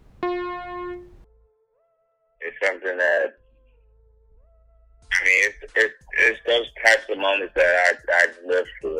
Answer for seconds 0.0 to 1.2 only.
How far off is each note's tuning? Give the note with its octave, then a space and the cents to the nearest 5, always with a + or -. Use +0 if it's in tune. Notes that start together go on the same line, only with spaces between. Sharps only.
F4 +30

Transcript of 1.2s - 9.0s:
it's something that I mean, it's it's, it's those types of moments that I I live through.